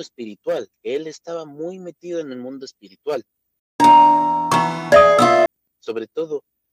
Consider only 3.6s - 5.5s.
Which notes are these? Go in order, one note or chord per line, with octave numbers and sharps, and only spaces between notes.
E2 D4 A#5
E3 B3 D#4 A#5 C#6
G#4 D5 E5 D#6
B3 E4 F4 E6